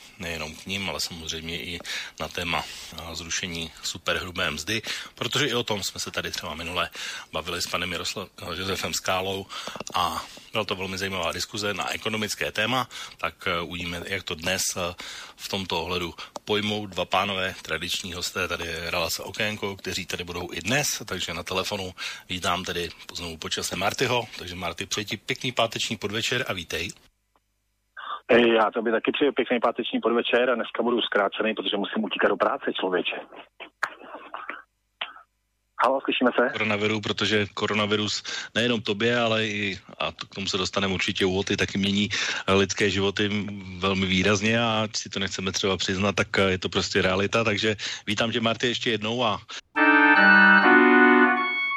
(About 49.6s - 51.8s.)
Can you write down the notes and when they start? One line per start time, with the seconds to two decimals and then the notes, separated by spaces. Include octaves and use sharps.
49.76 D4 D#4 A4 G5 A5
50.16 G3 D#4 A5 E6 F#6
50.62 B3 D4 F4 F#4
51.37 C#6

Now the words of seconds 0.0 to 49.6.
nejenom k ním, ale samozřejmě i na téma zrušení superhrubé mzdy, protože i o tom jsme se tady třeba minule bavili s panem Jaroslav, Josefem Skálou a byla to velmi zajímavá diskuze na ekonomické téma, tak uh, uvidíme, jak to dnes uh, v tomto ohledu pojmou dva pánové tradiční hosté, tady je relace Okénko, kteří tady budou i dnes, takže na telefonu vítám tedy znovu počasem Martyho, takže Marty, přeji ti pěkný páteční podvečer a vítej. Já to by taky přeju pěkný páteční podvečer a dneska budu zkrácený, protože musím utíkat do práce, člověče. Halo, slyšíme se? Koronaviru, protože koronavirus nejenom tobě, ale i, a k tomu se dostaneme určitě úvody, taky mění lidské životy velmi výrazně a si to nechceme třeba přiznat, tak je to prostě realita, takže vítám tě Marty ještě jednou a,